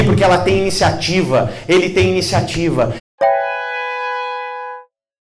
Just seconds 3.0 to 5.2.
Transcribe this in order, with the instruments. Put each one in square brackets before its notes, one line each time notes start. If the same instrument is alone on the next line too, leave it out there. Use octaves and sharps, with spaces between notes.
[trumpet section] B4 G#5 [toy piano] C#5 E5 G5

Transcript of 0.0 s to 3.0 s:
Porque ela tem iniciativa, ele tem iniciativa.